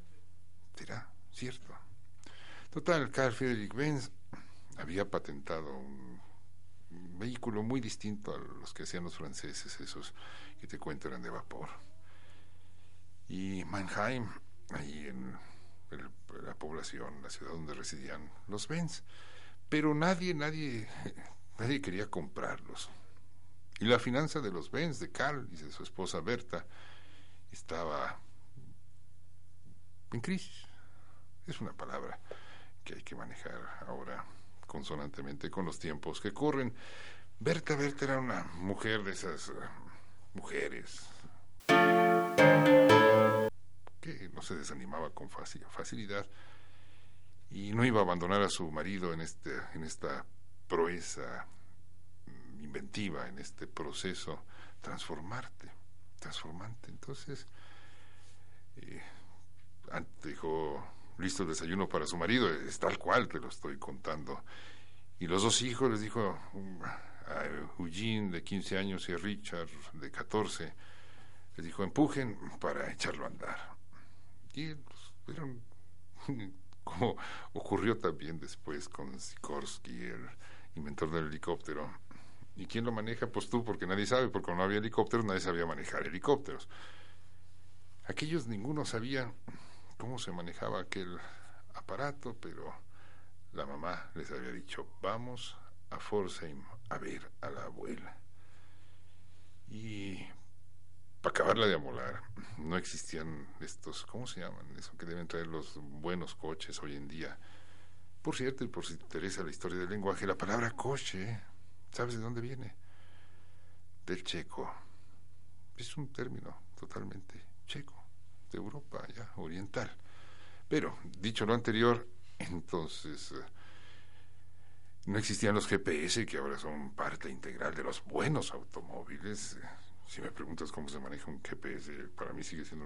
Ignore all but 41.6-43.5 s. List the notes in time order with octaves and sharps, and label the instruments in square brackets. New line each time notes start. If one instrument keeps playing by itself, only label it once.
[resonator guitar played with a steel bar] F3 A3 C#4
[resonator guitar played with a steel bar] D3 D#3 G#3 [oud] C5
[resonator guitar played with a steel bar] D4
[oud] A2 [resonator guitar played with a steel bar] E4 A4 A5